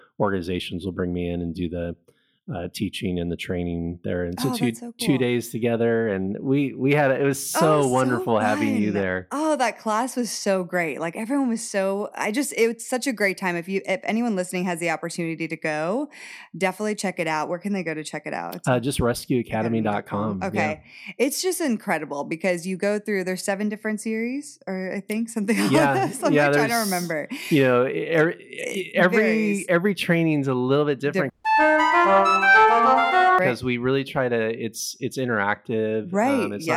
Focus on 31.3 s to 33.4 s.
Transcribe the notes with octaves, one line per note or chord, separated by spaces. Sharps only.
A5
D#4
B5
F4
G3
E6
G5
A4
A#3
C4
F5
F#4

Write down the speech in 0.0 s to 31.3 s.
organizations will bring me in and do the uh, teaching and the training there. And so Oh, two so two days together, and we we had it was so Oh, so wonderful having you there. Oh, that class was so great. Like everyone was so I just it was such a great time. If you if anyone listening has the opportunity to go, definitely check it out. Where can they go to check it out? Uh, just rescueacademy.com. Okay. It's just incredible because you go through there's seven different series or I think something Yeah, like this. I'm yeah, trying to remember. you know every every, every training's a little bit different Different.